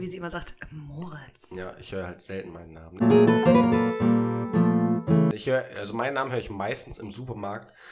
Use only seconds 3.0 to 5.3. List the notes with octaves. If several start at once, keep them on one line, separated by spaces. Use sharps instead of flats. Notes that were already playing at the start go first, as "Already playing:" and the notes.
Already playing: A#2 F#3 A3
G#4 A#4
A4 B4
A#2 F#3 A#3 C5
B4
A#4
A4 B4
A#2 G3 A#3
A#2 F3 A3
C#3 E3 A3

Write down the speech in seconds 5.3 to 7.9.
Ich höre, also meinen Namen höre ich meistens im Supermarkt,